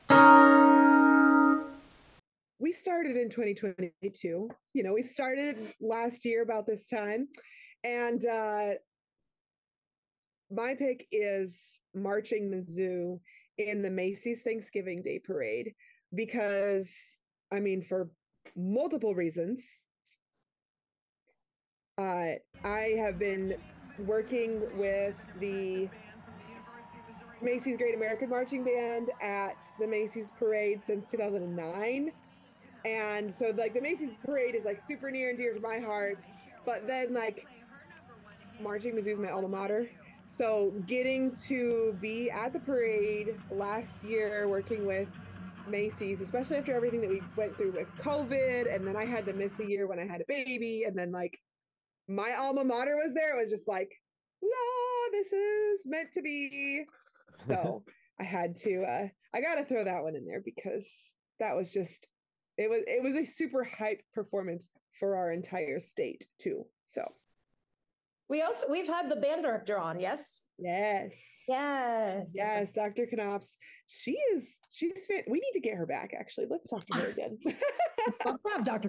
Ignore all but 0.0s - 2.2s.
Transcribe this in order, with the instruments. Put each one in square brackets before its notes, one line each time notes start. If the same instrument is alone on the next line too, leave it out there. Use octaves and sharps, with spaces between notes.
[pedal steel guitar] C#4 D#4 A#4 C#5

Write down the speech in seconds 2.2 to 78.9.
we started in 2022. You know, we started last year about this time. And uh, my pick is marching Mizzou in the Macy's Thanksgiving Day Parade because, I mean, for multiple reasons. Uh, I have been working with the Macy's Great American Marching Band at the Macy's Parade since 2009. And so, like, the Macy's Parade is like super near and dear to my heart. But then, like, marching Mizzou is my alma mater. So getting to be at the parade last year, working with Macy's, especially after everything that we went through with COVID, and then I had to miss a year when I had a baby, and then like my alma mater was there. It was just like, la, this is meant to be. So I had to. uh I got to throw that one in there because that was just it was it was a super hype performance for our entire state too. So We also we've had the band director on, yes? Yes. Yes. Yes, Dr. Knopps. She is she's fit. we need to get her back actually. Let's talk to her again. Let's have Dr.